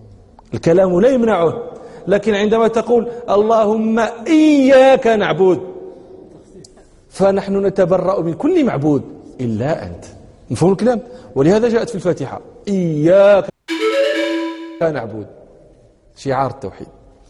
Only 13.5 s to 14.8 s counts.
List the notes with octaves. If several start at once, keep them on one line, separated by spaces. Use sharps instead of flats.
E4
A4
C#5
D5
E4